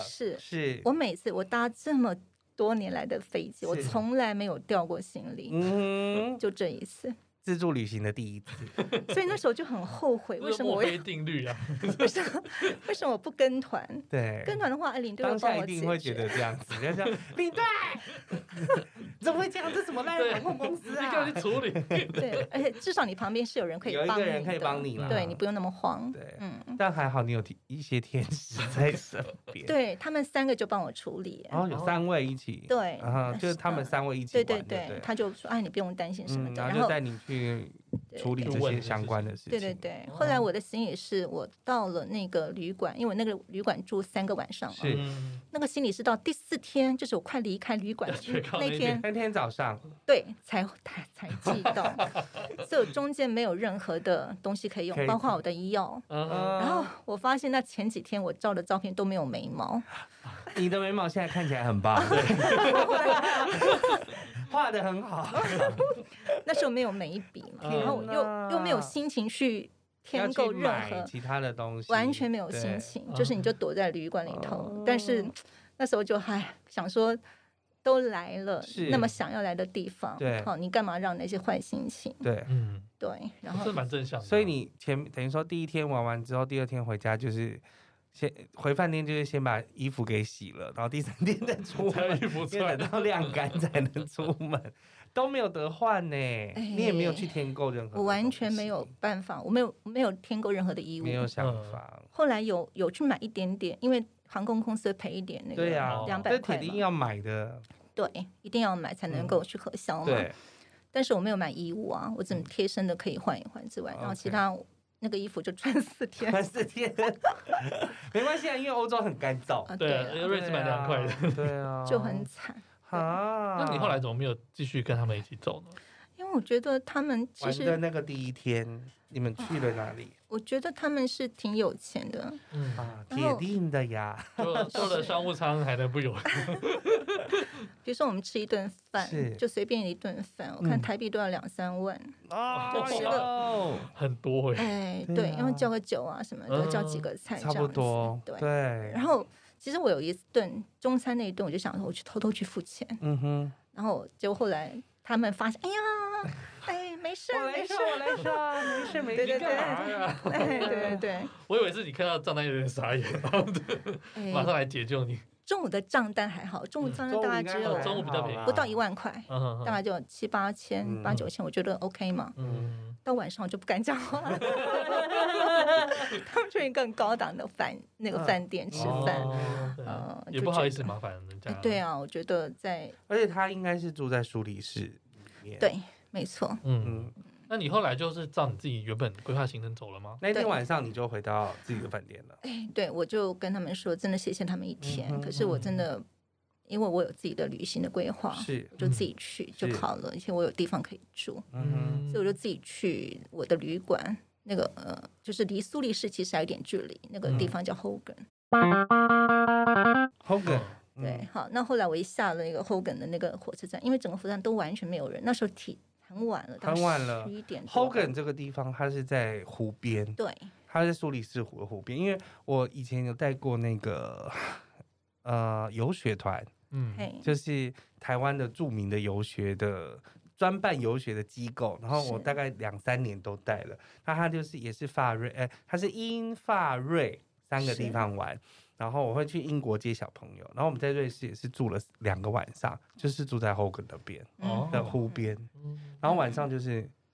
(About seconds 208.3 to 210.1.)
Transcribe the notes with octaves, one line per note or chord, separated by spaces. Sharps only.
A#3
F3
G3
A#3
A#3
A#3
A#3
A#3
G3
A#3
C4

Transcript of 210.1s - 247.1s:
Hogan，对，好，那后来我一下了那个 Hogan 的那个火车站，因为整个火车站都完全没有人，那时候挺。很晚了，很晚了。十一点。Hogan 这个地方，它是在湖边，对，它在苏黎世湖的湖边。因为我以前有带过那个呃游学团，嗯，就是台湾的著名的游学的专办游学的机构，然后我大概两三年都带了。那他就是也是法瑞，哎，他是英法瑞三个地方玩。然后我会去英国接小朋友，然后我们在瑞士也是住了两个晚上，就是住在 Hogan 那边 的湖边，然后晚上就是